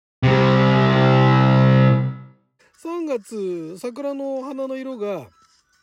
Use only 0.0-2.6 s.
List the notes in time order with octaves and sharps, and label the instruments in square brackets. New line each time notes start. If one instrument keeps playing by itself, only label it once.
[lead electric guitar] C3 G3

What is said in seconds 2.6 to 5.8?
3月桜の花の色が